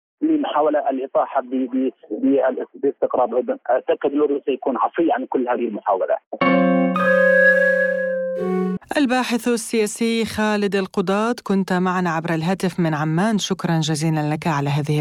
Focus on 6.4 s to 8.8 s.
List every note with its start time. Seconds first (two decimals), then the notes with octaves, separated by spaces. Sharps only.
6.41 F#3 C4 F4 C#5
6.96 C5 C#5 D#6
8.37 F#3 F#4 G#4 A4